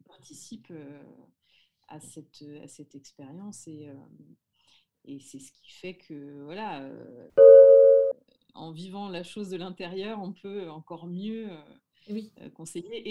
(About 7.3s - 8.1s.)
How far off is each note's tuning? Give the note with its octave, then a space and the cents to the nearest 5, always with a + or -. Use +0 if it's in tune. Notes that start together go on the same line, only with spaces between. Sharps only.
A#4 -35 C#5 -25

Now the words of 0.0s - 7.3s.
participent à cette, à cette expérience. Et, et c'est ce qui fait que, voilà,